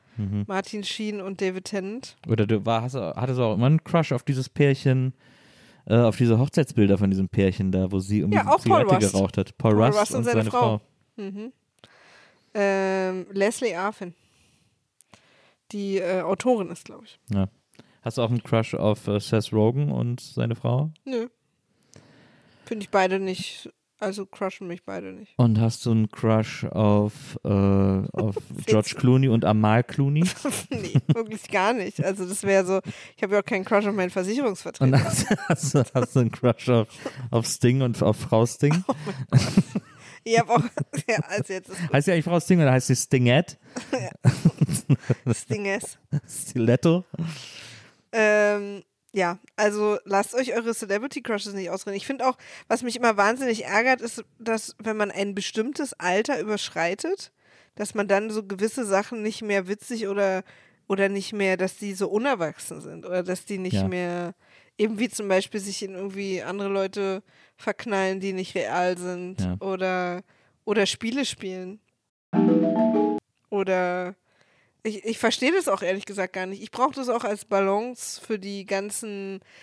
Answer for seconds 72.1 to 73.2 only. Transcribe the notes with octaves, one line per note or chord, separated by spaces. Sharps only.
F3 G3 A3 A#3 D#4 G4
D#4 E4 B4
E5
A#3 E5
D#4 G#4 A4 G#5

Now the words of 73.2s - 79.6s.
oder ich, ich verstehe das auch ehrlich gesagt gar nicht. Ich brauche das auch als Balance für die ganzen